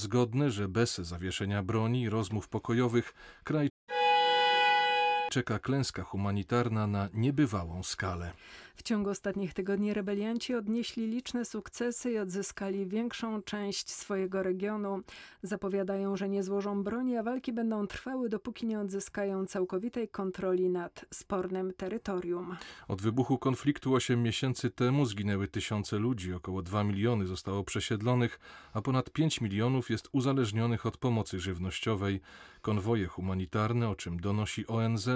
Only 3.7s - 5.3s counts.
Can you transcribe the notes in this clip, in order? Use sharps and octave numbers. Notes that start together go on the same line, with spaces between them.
B4 G#5